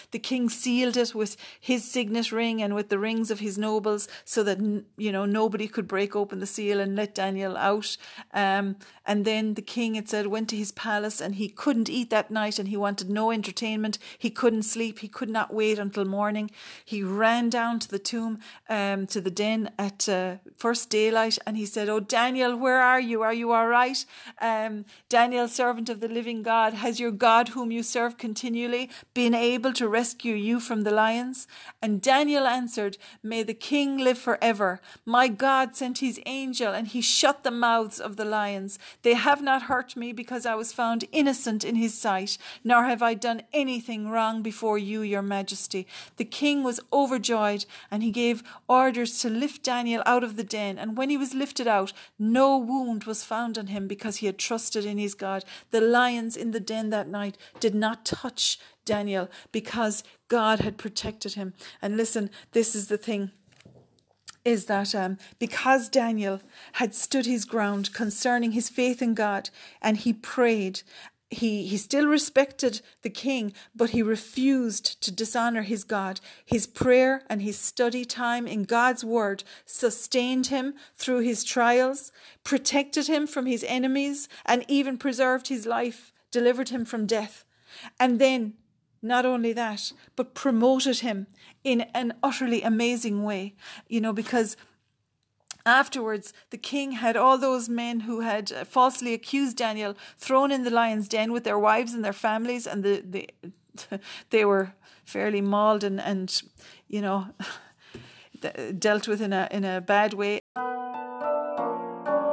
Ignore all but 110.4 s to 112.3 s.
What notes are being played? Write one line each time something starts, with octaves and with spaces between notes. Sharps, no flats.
B3 B4
A5
D4 E5
F3 A#3 C#4
G3 C#4 D4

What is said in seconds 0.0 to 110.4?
The king sealed it with his signet ring and with the rings of his nobles so that, you know, nobody could break open the seal and let Daniel out. Um, and then the king, it said, went to his palace and he couldn't eat that night and he wanted no entertainment. He couldn't sleep. He could not wait until morning. He ran down to the tomb, um, to the den at uh, first daylight and he said, Oh, Daniel, where are you? Are you all right? Um, Daniel, servant of the living God, has your God whom you serve continually been able to rescue you from the lions? And Daniel answered, May the king live forever. My God sent his angel and he shut the mouths of the lions. They have not hurt me because I was found innocent in his sight, nor have I done anything wrong before you, your majesty. The king was overjoyed and he gave orders to lift Daniel out of the den. And when he was lifted out, no wound was found on him because he had trusted in his God. The lions in the den that night did not touch Daniel because God had protected him. And listen, this is the thing is that um, because Daniel had stood his ground concerning his faith in God and he prayed, he, he still respected the king, but he refused to dishonor his God. His prayer and his study time in God's word sustained him through his trials, protected him from his enemies, and even preserved his life, delivered him from death. And then, not only that, but promoted him in an utterly amazing way, you know, because Afterwards, the king had all those men who had uh, falsely accused Daniel thrown in the lion's den with their wives and their families, and the, the they were fairly mauled and, and you know dealt with in a in a bad way.